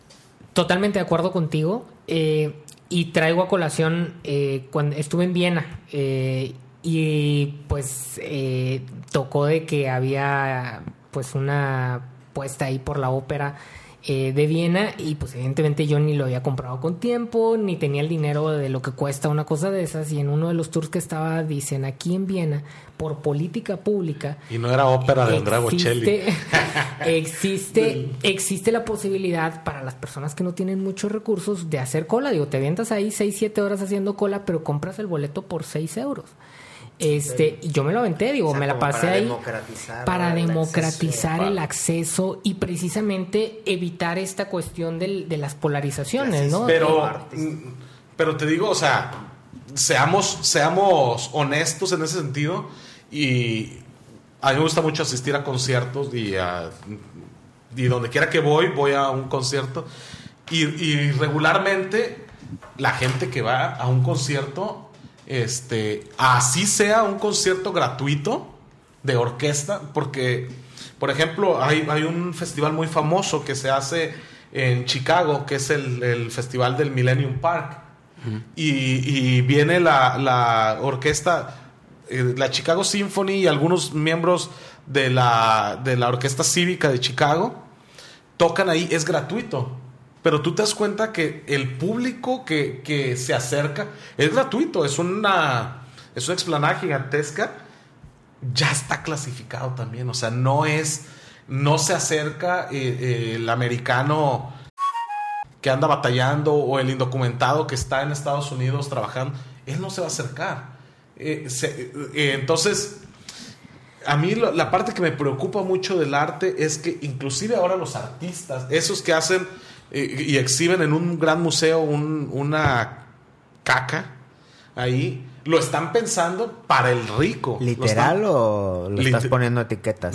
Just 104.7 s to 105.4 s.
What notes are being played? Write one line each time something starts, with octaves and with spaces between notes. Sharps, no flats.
C#6
A#5
G#5